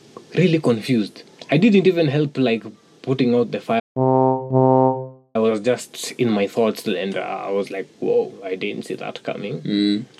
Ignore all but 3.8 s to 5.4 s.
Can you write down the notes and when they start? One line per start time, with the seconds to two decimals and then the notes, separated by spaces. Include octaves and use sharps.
3.97 C3
4.52 C3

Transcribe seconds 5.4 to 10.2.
I was just in my thoughts and uh, I was like, whoa, I didn't see that coming. Mm.